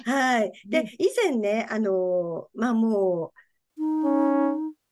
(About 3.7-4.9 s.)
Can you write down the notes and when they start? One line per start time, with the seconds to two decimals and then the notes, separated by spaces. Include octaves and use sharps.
3.78 D#4
4.04 C#4